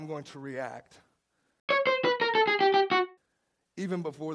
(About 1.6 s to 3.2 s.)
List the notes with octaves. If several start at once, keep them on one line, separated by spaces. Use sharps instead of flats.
C#5
C5
B4
A#4
A4
G#4
G4
G4
F#4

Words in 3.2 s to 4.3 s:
even before